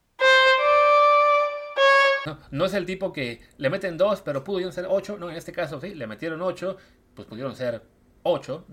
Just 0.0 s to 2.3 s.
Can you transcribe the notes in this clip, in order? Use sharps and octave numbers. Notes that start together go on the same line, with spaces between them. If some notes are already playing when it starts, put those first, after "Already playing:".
C5
D5
C#5